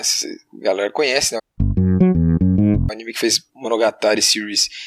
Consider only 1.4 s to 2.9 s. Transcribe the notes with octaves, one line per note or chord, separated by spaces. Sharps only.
G1
F#2
F#3
E2
F#2
G#2
F1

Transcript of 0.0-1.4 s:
Essa galera conhece, né?